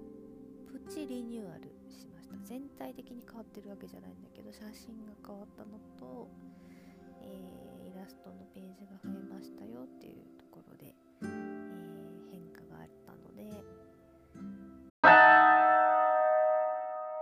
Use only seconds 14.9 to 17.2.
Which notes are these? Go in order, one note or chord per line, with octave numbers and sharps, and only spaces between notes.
D#4 E5 F#5 A5